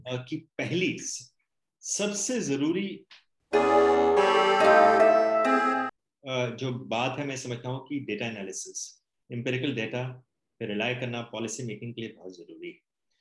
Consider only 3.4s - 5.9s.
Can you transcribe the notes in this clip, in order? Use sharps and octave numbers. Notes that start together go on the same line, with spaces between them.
E2 C#4 G#4 D5
G3 G4 A4 C#5
A2 D#4 F4
E5
C4 G#4